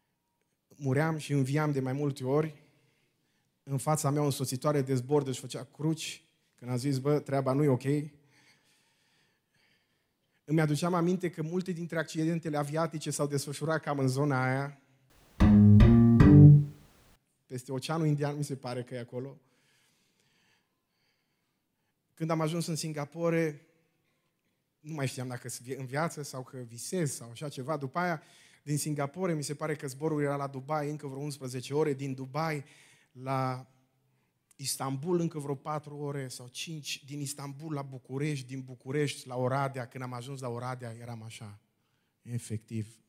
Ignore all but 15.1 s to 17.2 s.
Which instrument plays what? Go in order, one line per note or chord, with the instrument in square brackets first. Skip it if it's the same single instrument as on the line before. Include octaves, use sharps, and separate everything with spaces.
[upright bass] G#2
A#2
[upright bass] G2 [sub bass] D3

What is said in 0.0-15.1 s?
muream și înviam de mai multe ori. În fața mea o însoțitoare de zbor, deci făcea cruci, când a zis, bă, treaba nu e ok. Îmi aduceam aminte că multe dintre accidentele aviatice s-au desfășurat cam în zona aia,